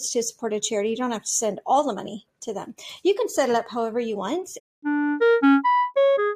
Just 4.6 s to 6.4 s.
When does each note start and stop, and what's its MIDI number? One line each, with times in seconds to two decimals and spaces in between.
4.85 5.14 62
5.21 5.36 70
5.42 5.56 61
5.64 5.84 83
5.96 6.16 73
6.18 6.31 68